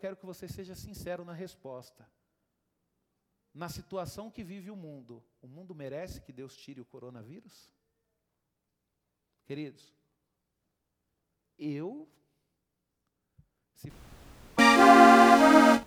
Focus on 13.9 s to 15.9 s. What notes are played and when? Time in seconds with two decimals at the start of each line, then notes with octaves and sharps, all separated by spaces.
14.59 A#3 C#4 A#5 D6
14.78 F4 G4
15.39 D#4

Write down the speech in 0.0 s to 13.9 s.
quero que você seja sincero na resposta na situação que vive o mundo, o mundo merece que Deus tire o coronavírus? Queridos, eu, se